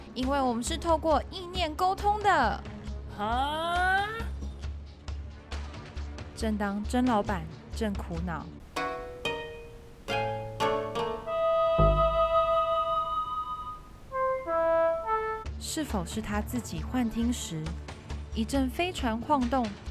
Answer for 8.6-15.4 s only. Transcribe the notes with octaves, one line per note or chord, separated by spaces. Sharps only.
E4 F#4 B4
A#4 D#5
A2 F5 G5 G#5
A3 D4 A4 C#5
A3 A#3
E5 B5 D#6
G#1
C5
E4
A4